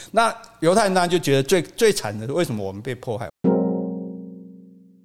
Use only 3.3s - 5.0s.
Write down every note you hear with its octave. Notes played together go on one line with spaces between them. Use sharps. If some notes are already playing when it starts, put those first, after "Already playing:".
F#3 G#3 C4 A#4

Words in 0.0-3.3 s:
那犹太人当然就觉得最最惨的是为什么我们被迫害？